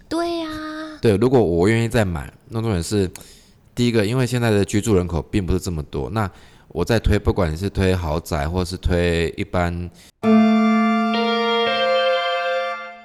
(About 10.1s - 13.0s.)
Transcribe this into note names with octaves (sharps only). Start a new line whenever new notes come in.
A3 F5 A5 D6
A#4
C5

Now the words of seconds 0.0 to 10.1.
对呀、对，如果我愿意再买，那重点是第一个，因为现在的居住人口并不是这么多，那我在推，不管你是推豪宅或是推一般